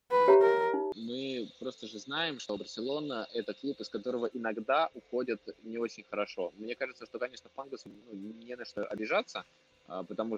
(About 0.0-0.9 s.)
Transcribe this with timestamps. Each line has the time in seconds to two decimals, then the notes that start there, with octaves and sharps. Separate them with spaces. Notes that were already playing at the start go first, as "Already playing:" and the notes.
0.12 B4
0.28 G4 C#5 E5 A#5
0.42 A#4
0.74 D#4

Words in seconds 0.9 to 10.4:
Мы просто же знаем, что Барселона– это клуб, из которого иногда уходят не очень хорошо. Мне кажется, что, конечно, Фангасу ну, не на что обижаться, а, потому